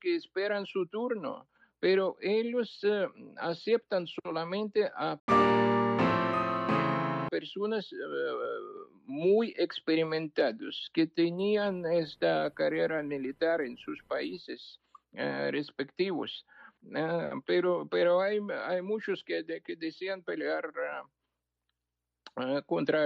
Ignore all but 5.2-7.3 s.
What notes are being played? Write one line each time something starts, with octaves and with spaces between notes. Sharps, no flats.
A#2 G3 A#3 D4 D6
A2 F3 A3 C4
D#6
C#3 E3 A3 C4 D#6